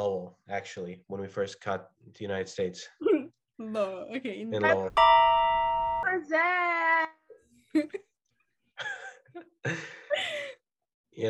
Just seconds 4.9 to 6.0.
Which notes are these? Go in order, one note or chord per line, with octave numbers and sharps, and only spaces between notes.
E5 A#5 B5 D6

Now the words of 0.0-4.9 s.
Lowell actually when we first got to the United States Low. Okay. in Lowell.